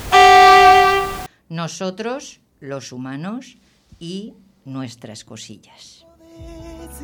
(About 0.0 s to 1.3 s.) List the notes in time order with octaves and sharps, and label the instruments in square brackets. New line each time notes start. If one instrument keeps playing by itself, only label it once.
[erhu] G4 [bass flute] F#5